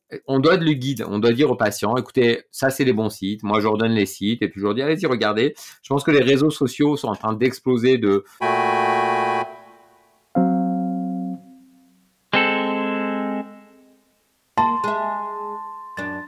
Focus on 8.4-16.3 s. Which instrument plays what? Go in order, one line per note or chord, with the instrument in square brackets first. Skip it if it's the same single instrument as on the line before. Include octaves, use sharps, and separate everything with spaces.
[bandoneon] A#2 A3 F#4 G5 G#5 B5
[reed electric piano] F#3 C4 F5
[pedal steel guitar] G#3 C4 A4
[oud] A#3 [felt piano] A5 [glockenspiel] C6
[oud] G#3 E5
[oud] F#2 D4 [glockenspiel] A6